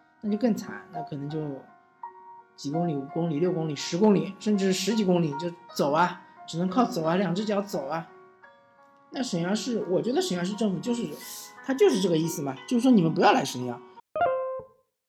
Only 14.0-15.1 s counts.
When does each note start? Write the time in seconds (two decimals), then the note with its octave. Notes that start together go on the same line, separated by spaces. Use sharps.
14.16 D#5
14.21 F5
14.26 C5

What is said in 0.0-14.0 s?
那就更惨，那可能就几公里、五公里、六公里、十公里，甚至十几公里就走啊，只能靠走啊，两只脚走啊。那沈阳市，我觉得沈阳市政府就是，他就是这个意思嘛，就是说你们不要来沈阳。